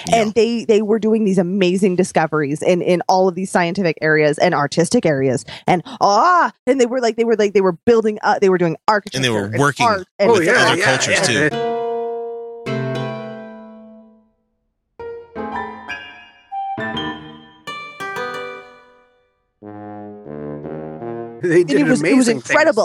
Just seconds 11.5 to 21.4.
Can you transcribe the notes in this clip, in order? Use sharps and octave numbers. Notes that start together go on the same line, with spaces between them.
A#3 B4
C3 A3 C5 B5
B4 G5
A#4
A3 C4 G#4
G5 A#5 B5 A6
G6 G#6 D7 D#7 F7
G5
A2 A3 E5 A6
D#2 B5 G7
D5
G4
B3
D5
G#2
D2
D#2
A#2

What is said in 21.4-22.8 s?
They and did it was it was incredible.